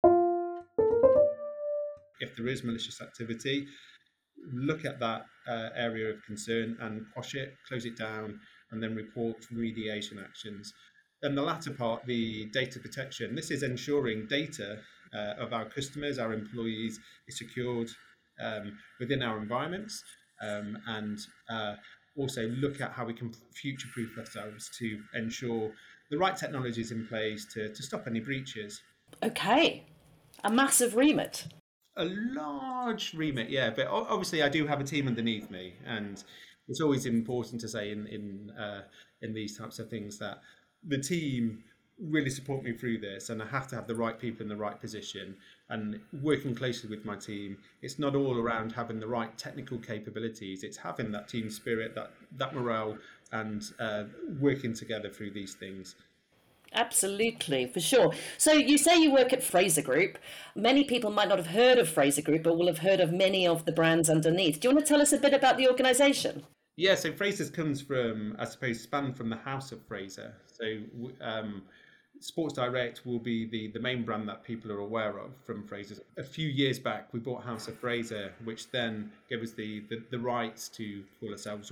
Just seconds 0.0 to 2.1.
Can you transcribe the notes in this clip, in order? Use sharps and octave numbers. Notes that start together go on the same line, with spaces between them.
F4
A4
A#4
C5
D5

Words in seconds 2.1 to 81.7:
If there is malicious activity, look at that uh, area of concern and quash it, close it down, and then report remediation actions. And the latter part, the data protection, this is ensuring data uh, of our customers, our employees, is secured um, within our environments um, and uh, also look at how we can future proof ourselves to ensure the right technologies in place to, to stop any breaches. Okay, a massive remit. A large remit, yeah, but obviously I do have a team underneath me, and it's always important to say in in uh, in these types of things that the team really support me through this and I have to have the right people in the right position and working closely with my team it's not all around having the right technical capabilities it's having that team spirit that that morale and uh, working together through these things Absolutely, for sure. So you say you work at Fraser Group. Many people might not have heard of Fraser Group, but will have heard of many of the brands underneath. Do you want to tell us a bit about the organisation? Yeah, so Fraser's comes from, I suppose, span from the House of Fraser. So um, Sports Direct will be the, the main brand that people are aware of from Frasers. A few years back, we bought House of Fraser, which then gave us the, the, the rights to call ourselves